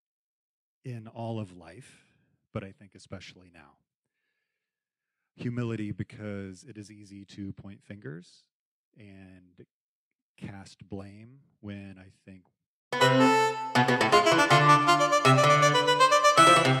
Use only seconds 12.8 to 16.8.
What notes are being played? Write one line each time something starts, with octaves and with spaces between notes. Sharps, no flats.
B3
C3 C4 B4
A4
B2 B3
B2 B3
A2 A3
G#3 F4
E4
E3
D4
D3 F4
D4
F4
D5
D5
C3 E5
D5
D3
D5
D5
B4
B4
C5
D5
D5
E3 E5
F3
E3
C3